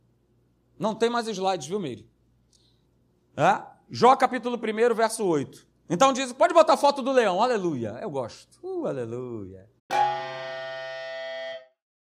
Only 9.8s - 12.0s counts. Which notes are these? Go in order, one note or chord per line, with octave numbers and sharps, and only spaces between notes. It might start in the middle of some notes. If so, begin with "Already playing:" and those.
F#4 C5 E5 G5 G#5